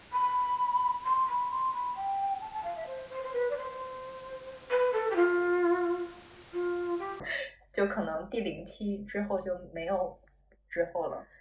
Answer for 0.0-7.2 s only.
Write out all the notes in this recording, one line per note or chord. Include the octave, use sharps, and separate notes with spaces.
B5
C6
B5
C6
B5
G5
A5
A5
F5
E5
C5
C5
C5
B4
D5
C5
B4
A4
G4
F4
F4
G4